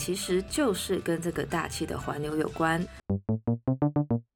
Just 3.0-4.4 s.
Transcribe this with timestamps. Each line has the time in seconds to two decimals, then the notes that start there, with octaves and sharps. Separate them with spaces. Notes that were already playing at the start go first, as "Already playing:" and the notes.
3.10 G2
3.29 A2
3.47 A#2
3.68 C3
3.82 D3
3.96 D3
4.11 A#2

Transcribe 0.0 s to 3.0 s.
其实就是跟这个大气的环流有关。